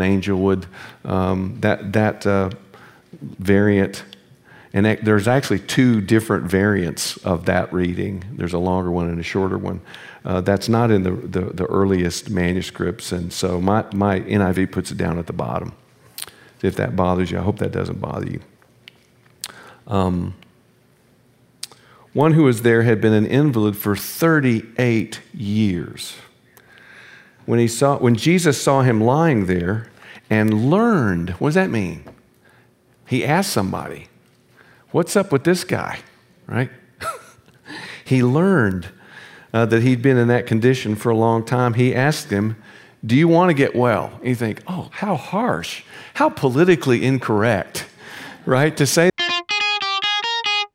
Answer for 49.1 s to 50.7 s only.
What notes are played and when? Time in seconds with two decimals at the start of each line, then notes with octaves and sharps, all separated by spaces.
49.19 F4
49.29 F4
49.51 G#4
49.61 G#4
49.82 G4
50.04 G#4
50.24 A#4
50.46 G#4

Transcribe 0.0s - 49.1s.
angel would, um, that, that uh, variant and there's actually two different variants of that reading. There's a longer one and a shorter one. Uh, that's not in the, the, the, earliest manuscripts, and so my, my NIV puts it down at the bottom. If that bothers you, I hope that doesn't bother you. Um, one who was there had been an invalid for 38 years. When, he saw, when Jesus saw him lying there and learned, what does that mean? He asked somebody, What's up with this guy? Right? he learned uh, that he'd been in that condition for a long time. He asked him, Do you want to get well? And you think, Oh, how harsh, how politically incorrect, right? To say